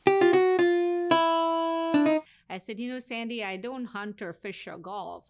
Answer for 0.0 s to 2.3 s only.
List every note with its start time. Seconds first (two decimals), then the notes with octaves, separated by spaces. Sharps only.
0.07 G4
0.21 F4
0.33 F#4
0.59 F4
1.11 E4
1.94 D4
2.06 D#4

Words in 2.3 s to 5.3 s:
I said, you know, Sandy, I don't hunt or fish or golf.